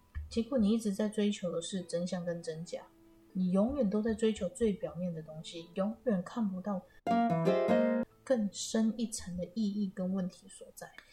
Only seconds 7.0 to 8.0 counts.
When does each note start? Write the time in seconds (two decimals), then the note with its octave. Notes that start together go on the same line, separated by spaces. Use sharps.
7.07 A#3 F5
7.30 E3
7.45 F4 G4 G#4 C5 D#5 E5
7.68 G#3 A#3 C5 D#5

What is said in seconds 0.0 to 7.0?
结果你一直在追求的是真相跟真假，你永远都在追求最表面的东西，永远看不到